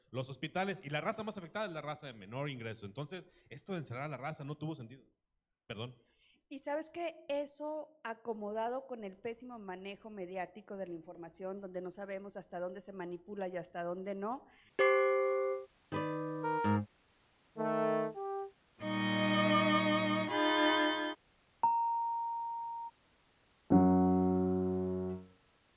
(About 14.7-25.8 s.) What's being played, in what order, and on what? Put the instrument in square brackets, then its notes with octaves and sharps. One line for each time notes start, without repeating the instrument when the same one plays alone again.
[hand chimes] G4 C5 D6 C7
[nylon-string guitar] D#3 B4 D5
[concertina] A#4
[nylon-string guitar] G#2
[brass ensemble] D#3 A3
G4
[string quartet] A#2 G3 D#4 D#5 C#6
D#4 F4 G#4 B5 G6 A6
[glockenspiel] A#5
[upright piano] F#2 F#3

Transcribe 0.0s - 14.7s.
Los hospitales y la raza más afectada es la raza de menor ingreso. Entonces, esto de encerrar a la raza no tuvo sentido. Perdón. Y sabes que eso acomodado con el pésimo manejo mediático de la información, donde no sabemos hasta dónde se manipula y hasta dónde no,